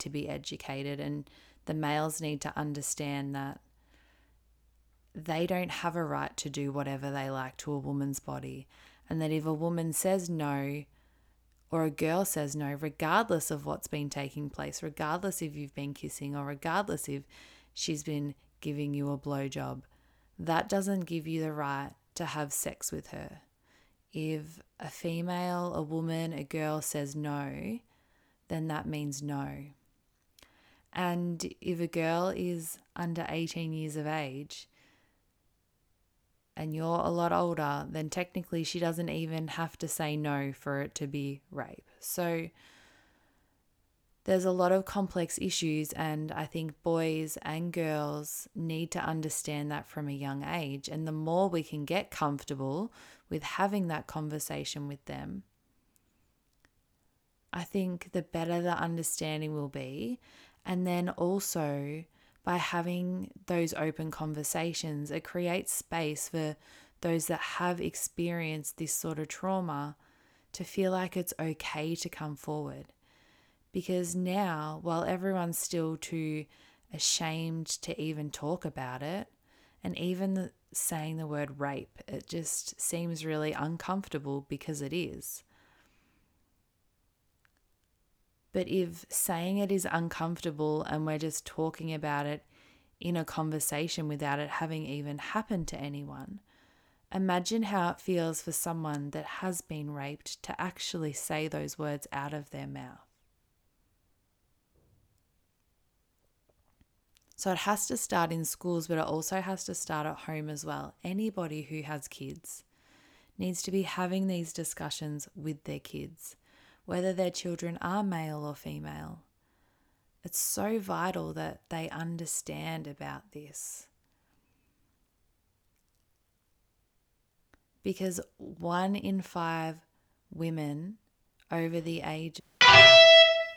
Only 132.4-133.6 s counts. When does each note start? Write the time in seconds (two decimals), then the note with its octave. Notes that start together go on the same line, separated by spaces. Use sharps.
132.62 B4
132.68 G4
132.73 E5